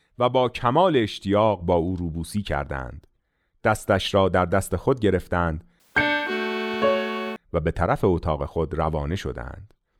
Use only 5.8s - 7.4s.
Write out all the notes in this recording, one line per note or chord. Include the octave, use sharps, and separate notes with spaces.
D4 G6 C#7
A3 F#4
C#5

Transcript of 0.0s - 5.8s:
و با کمال اشتیاق با او روبوسی کردند. دستش را در دست خود گرفتند